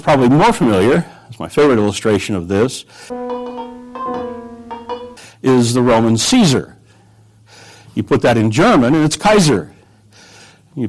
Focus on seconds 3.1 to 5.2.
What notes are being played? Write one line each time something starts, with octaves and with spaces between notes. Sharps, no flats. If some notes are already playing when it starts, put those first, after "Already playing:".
Already playing: B3
B4
B4
A#4
C5
B3
A#3 B4
A#4
B4